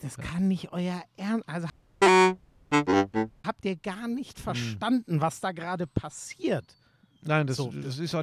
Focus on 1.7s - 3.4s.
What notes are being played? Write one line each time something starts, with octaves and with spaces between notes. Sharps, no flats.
G3
F#3
D3
F#2
G2
A2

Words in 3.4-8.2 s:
habt ihr gar nicht verstanden, was da gerade passiert. Nein, das, So. das ist auch